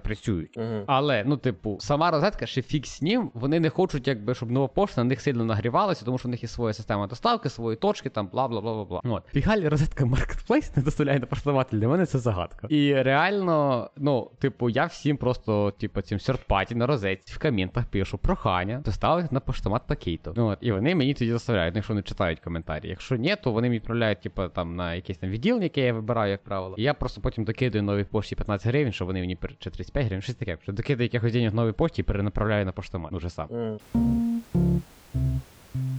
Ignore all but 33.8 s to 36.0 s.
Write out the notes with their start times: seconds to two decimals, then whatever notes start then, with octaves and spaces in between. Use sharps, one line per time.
33.95 C#2 C3 A#3
34.54 C#2 C#3 F3
35.14 C#2 C3
35.74 C3